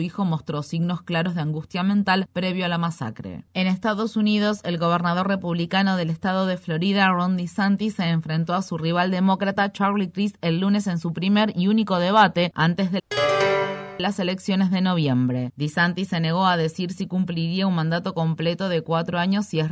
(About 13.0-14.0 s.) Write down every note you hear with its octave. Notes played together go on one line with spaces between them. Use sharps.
G#4
D3
G4
G3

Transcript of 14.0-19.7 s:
las elecciones de noviembre. DeSantis se negó a decir si cumpliría un mandato completo de cuatro años si es